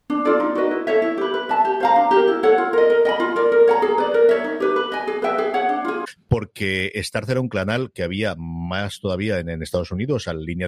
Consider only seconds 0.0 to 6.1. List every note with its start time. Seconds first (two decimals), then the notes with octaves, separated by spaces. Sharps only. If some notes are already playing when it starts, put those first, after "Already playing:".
0.10 D4
0.25 F4 A4 D5
0.40 D#4
0.55 F#4 B4 D#5
0.71 E4
0.87 A4 C#5 E5
1.02 E4
1.18 G4 B4
1.34 B4
1.49 E5 A5
1.65 G4
1.80 C5 F5 A#5
1.96 D4
2.11 G4
2.16 A#4
2.28 E4
2.43 A4 C#5 F#5
2.58 F4
2.73 A#4 D#5
2.90 A#4
3.05 D#5 G5 B5
3.20 F4
3.36 A#4 D5
3.52 A#4
3.67 C#5 F#5 A#5
3.82 G#4
3.98 B4 D5
4.14 A#4
4.29 C#5 E5
4.44 D#4
4.60 G4 B4
4.76 B4
4.92 D#5 G#5
5.07 G#4
5.22 B4 E5 G5
5.38 G#4
5.54 C#5 F#5
5.69 D4
5.85 F4 G#4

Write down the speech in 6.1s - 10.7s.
porque Starz era un canal que había más todavía en, en Estados Unidos, al línea